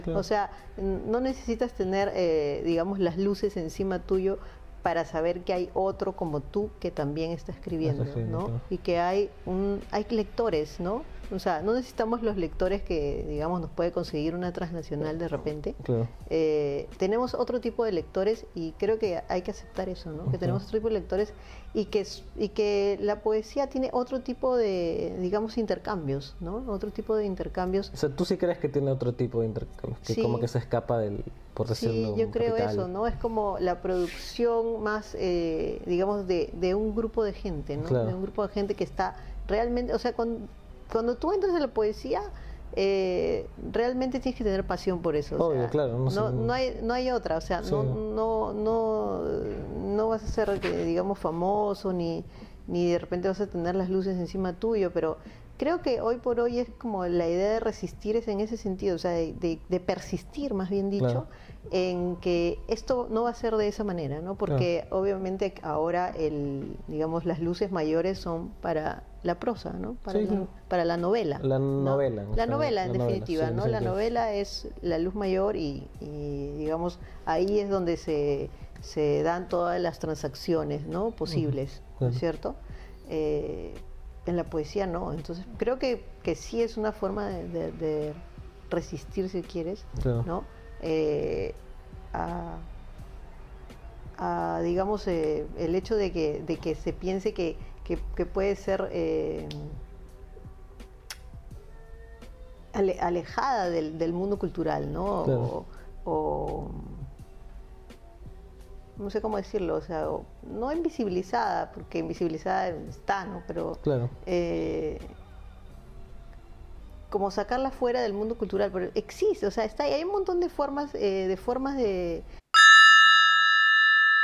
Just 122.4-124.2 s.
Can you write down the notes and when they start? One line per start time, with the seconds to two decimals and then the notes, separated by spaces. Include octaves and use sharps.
122.54 E6 G#6 A6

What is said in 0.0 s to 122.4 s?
O sea, no necesitas tener, digamos, las luces encima tuyo para saber que hay otro como tú que también está escribiendo, ¿no? Y que hay un hay lectores, ¿no? O sea, no necesitamos los lectores que, digamos, nos puede conseguir una transnacional de repente. Eh, tenemos otro tipo de lectores y creo que hay que aceptar eso, ¿no? Que tenemos otro tipo de lectores y que, y que la poesía tiene otro tipo de, digamos, intercambios, ¿no? Otro tipo de intercambios. O sea, ¿tú sí crees que tiene otro tipo de intercambios? Que como que se escapa del, por decirlo Sí, yo creo eso, ¿no? Es como la producción más, eh, digamos, de, de, un grupo de gente, ¿no? De un grupo de gente que está realmente, o sea, con cuando tú entras en la poesía, eh, realmente tienes que tener pasión por eso. Obvio, claro. No, no, hay, no hay otra, o sea, no, no, no, no vas a ser, digamos, famoso, ni, ni de repente vas a tener las luces encima tuyo, pero creo que hoy por hoy es como la idea de resistir es en ese sentido, o sea, de, persistir, más bien dicho, en que esto no va a ser de esa manera, ¿no? Porque obviamente ahora, el, digamos, las luces mayores son para la prosa, ¿no? Para, la, para la novela. La novela. La novela, en definitiva, ¿no? La novela es la luz mayor y, digamos, ahí es donde se, se, dan todas las transacciones, ¿no? Posibles, ¿no es cierto? Eh, en la poesía no. Entonces creo que, que sí es una forma de, resistir, si quieres, ¿no? Eh, a, digamos, eh, el hecho de que, de que se piense que, que, puede ser eh, alejada del, del, mundo cultural, ¿no? o no sé cómo decirlo, o sea, no invisibilizada, porque invisibilizada está, ¿no? Pero claro. Eh, como sacarla fuera del mundo cultural, pero existe, o sea, está hay un montón de formas, eh, de formas de,